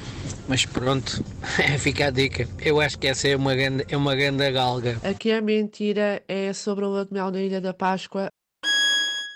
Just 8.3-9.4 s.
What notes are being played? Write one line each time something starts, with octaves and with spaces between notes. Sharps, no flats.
G#6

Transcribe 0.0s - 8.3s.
Mas pronto, fica a dica. Eu acho que essa é uma grande, é uma grande galga. Aqui a mentira é sobre a lua de mel na Ilha da Páscoa.